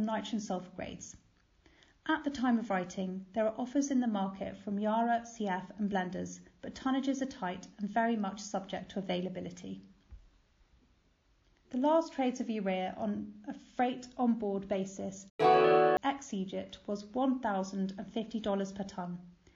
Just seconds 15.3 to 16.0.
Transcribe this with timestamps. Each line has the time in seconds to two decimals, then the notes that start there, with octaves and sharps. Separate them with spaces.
15.39 E3 B3 F#4 A4
15.54 C#5
15.64 D5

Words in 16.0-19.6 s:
ex Egypt was $1,050 per tonne.